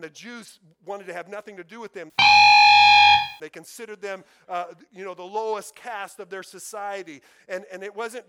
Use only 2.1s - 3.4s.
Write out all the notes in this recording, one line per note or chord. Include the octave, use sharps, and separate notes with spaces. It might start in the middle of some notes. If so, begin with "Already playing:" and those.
G5 G#5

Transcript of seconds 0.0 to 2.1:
the Jews wanted to have nothing to do with them.